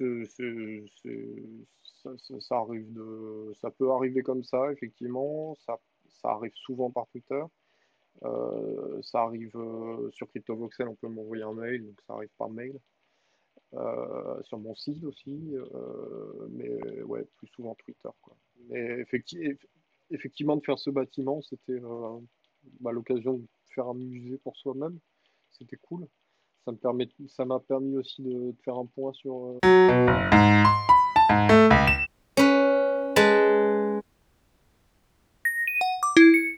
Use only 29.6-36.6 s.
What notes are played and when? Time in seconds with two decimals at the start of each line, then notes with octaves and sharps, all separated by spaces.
29.63 F#3
29.88 B2
30.07 F#1
30.32 G#2
30.65 C6
30.89 B5
31.16 A5
31.29 G#2
31.49 A3
31.70 C#2
31.87 E7
32.37 C#4 B4
33.16 G#3 B4 A5
35.45 A#6
35.67 D#7
35.81 F#5
36.03 D6
36.17 E4
36.34 C#7